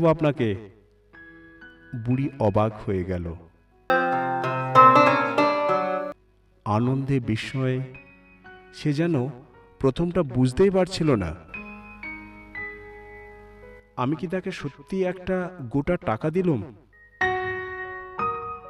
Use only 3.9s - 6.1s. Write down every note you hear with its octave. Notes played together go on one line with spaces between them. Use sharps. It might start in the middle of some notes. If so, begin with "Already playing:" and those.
Already playing: F3 C4
C3
C3
A#2 C4
D4
A#2 C#4
G3 D4
F#3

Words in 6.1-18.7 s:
আনন্দে বিস্ময়ে সে যেন প্রথমটা বুঝতেই পারছিল না। আমি কি তাকে সত্যি একটা গোটা টাকা দিলুম?